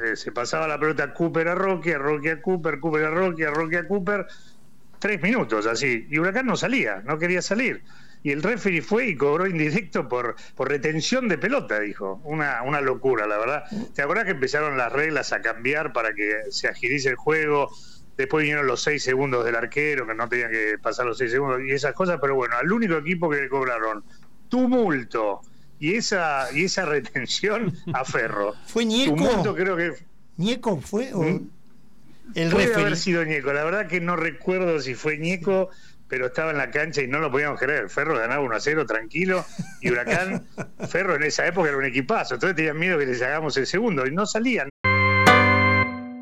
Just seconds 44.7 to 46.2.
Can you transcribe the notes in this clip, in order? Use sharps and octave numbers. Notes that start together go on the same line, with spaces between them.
G2 C5 C6
B3 D5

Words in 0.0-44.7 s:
eh, se pasaba la pelota Cooper a Roque, a Roque a Cooper, Cooper a Roque, a Roque a Cooper. Tres minutos así. Y Huracán no salía, no quería salir y el referee fue y cobró indirecto por, por retención de pelota, dijo. Una, una locura, la verdad. ¿Te acuerdas que empezaron las reglas a cambiar para que se agilice el juego? Después vinieron los seis segundos del arquero, que no tenían que pasar los seis segundos y esas cosas, pero bueno, al único equipo que le cobraron tumulto y esa, y esa retención a Ferro. ¿Fue Ñeco? Tumulto creo que... ¿Ñeco fue? O... ¿Mm? El Puede haber sido Ñeco, la verdad que no recuerdo si fue Ñeco pero estaba en la cancha y no lo podíamos creer. Ferro ganaba 1 a 0 tranquilo y Huracán, Ferro en esa época era un equipazo, entonces tenían miedo que les hagamos el segundo y no salían,